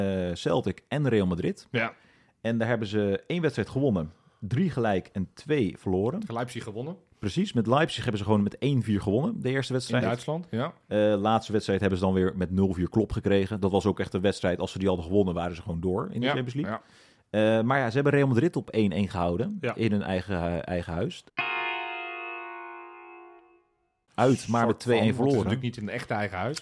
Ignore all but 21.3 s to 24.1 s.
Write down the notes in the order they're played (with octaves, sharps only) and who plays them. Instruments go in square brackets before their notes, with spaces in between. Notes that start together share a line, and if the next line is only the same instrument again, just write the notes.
[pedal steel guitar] F4 F#4 G#4 A#4